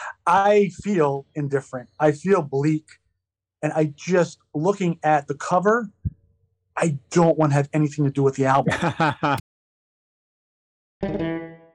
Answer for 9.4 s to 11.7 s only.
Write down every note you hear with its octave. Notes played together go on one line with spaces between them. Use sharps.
G3
D#3
G#3
E3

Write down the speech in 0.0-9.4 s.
I feel indifferent. I feel bleak. And I just, looking at the cover, I don't want to have anything to do with the album.